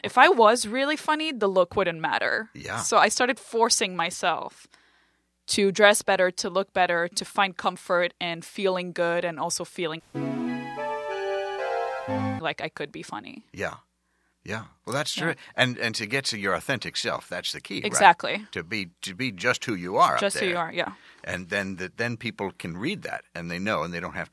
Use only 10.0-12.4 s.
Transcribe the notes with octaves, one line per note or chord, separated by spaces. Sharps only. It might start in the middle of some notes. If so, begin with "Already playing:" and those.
C#3 B3 E4
G#5 B5
A4 D5 A5
G4 D5 G#5 F#6
A#4 C5 E5 F5 G5 G#5
G#2 C4 G5 A5 C#6